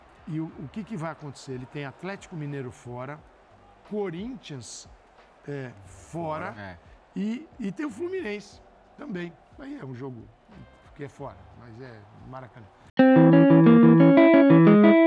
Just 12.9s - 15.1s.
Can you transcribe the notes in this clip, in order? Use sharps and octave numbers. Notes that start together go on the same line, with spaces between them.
C4
E3
C#4
E3
A#3
E3
C#4
E4
C#4
E3
G#3
E4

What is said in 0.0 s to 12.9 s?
e o, o que, que vai acontecer? Ele tem Atlético Mineiro fora, Corinthians é, fora, É. e, e tem o Fluminense também. Aí é um jogo que é fora, mas é Maracanã.